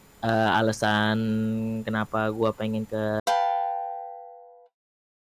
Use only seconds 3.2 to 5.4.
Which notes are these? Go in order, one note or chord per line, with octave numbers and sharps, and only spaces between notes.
B4 F5 G5 A5